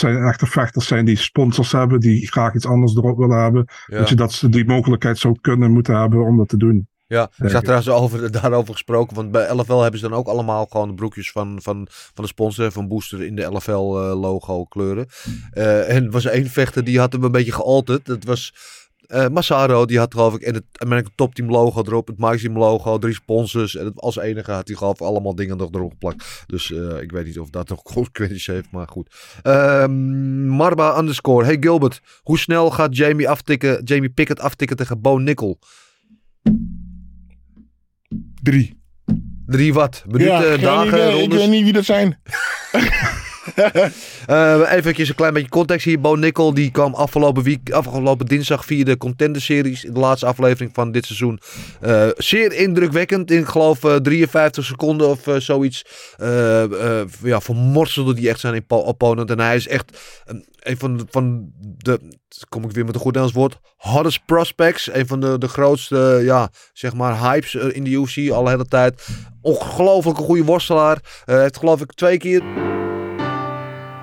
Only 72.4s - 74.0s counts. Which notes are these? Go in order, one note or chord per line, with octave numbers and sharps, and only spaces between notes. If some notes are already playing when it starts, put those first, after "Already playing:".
Already playing: G2 D3 F3
G2 D3 F3
C3 D4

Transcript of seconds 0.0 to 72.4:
zijn echte vechters zijn die sponsors hebben, die graag iets anders erop willen hebben, Ja. dat je dat, ze die mogelijkheid zou kunnen moeten hebben om dat te doen. Ja, ik zag trouwens over, daarover gesproken. Want bij LFL hebben ze dan ook allemaal gewoon de broekjes van, van, van de sponsor, van Booster in de LFL-logo kleuren. Eh, en er was één vechter die had hem een beetje gealterd. Dat was Eh, Massaro, die had geloof ik en het American Top Team logo erop, het Maxim logo, drie sponsors. En als enige had hij geloof ik allemaal dingen nog erop geplakt. Dus eh, ik weet niet of dat nog consequenties heeft, maar goed. Ehm, Marba underscore. Hey Gilbert, hoe snel gaat Jamie, aftikken, Jamie Pickett aftikken tegen Bo Nickel? Drie. Drie wat? Minuten, ja, dagen, idee. Ik rondes? weet niet wie dat zijn. Eh even een klein beetje context hier. Bo Nickel die kwam afgelopen, week, afgelopen dinsdag via de Contender Series. De laatste aflevering van dit seizoen. Eh, zeer indrukwekkend. In ik geloof eh, 53 seconden of eh, zoiets. Eh eh, ja, vermorselde die echt zijn opponent. En hij is echt een, van, de, van de... Kom ik weer met een goed Nederlands woord. Hottest prospects. Een van de, de grootste, ja, zeg maar, hypes eh, in de UFC al de hele tijd. Ongelooflijk een goede worstelaar. Eh, heeft geloof ik twee keer